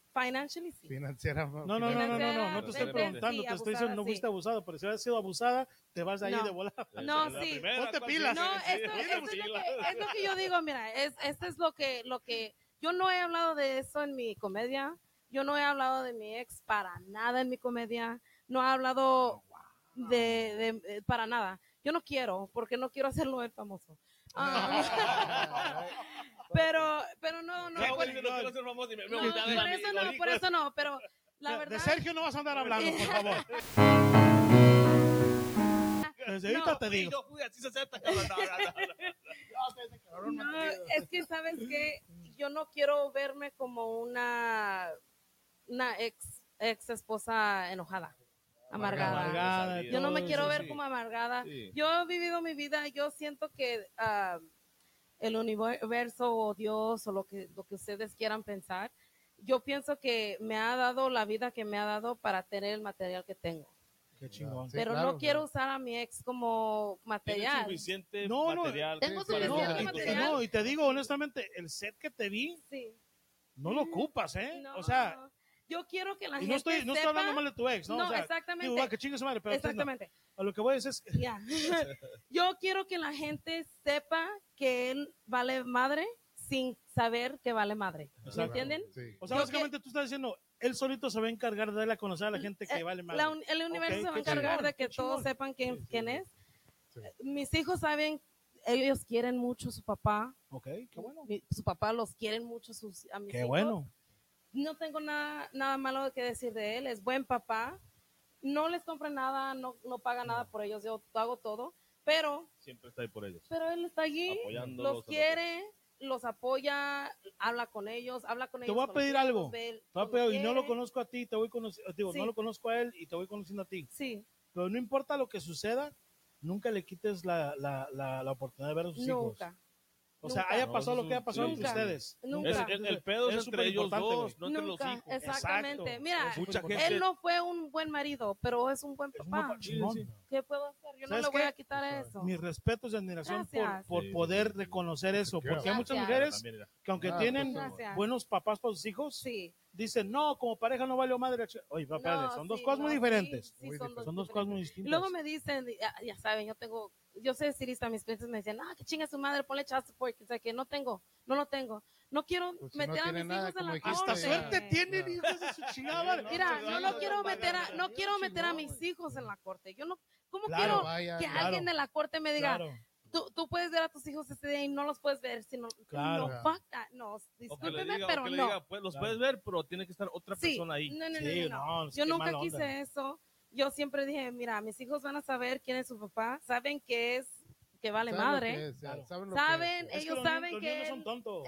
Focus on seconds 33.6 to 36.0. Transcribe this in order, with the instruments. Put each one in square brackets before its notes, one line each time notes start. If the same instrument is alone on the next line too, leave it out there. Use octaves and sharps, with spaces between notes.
[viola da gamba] G#2 [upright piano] C#3
[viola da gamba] A2 [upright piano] E3 A3 D#4 A4
[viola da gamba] B2 [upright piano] F#3
[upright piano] B3 D#4
B2
G#3 D#4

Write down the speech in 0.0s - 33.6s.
financially sí. Financiera. No, no, no, no, no, no, no te estoy sí, preguntando, te estoy diciendo no fuiste abusada, pero si hubieras sido abusada, te vas de ahí No. de volada. No, La sí. primera, Ponte ¿cuál pilas. sí? No, Sí, esto, sí, esto es, sí, lo que, es lo que yo digo, mira, es, esto es lo que, lo que, yo no he hablado de eso en mi comedia, yo no he hablado de mi ex para nada en mi comedia, no he hablado de, de- eh, para nada. Yo no quiero, porque no quiero hacerlo el famoso. Ah, pero, pero no, no, No, por, eso no, por eso no, pero la De- verdad. De Sergio no vas a andar hablando, por favor.